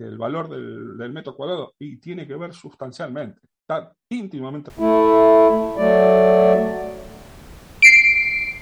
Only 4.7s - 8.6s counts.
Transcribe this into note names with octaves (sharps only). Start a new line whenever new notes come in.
A3 E4
F#3 A3 D5
C7 D7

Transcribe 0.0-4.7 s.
el valor del, del metro cuadrado? Y tiene que ver sustancialmente, está íntimamente